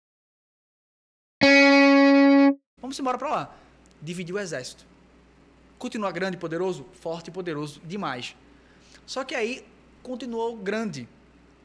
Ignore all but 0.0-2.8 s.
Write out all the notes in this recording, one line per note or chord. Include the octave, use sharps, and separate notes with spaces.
C#4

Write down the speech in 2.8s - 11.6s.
Vamos embora para lá. Dividir o exército. Continua grande e poderoso? Forte e poderoso demais. Só que aí continuou grande.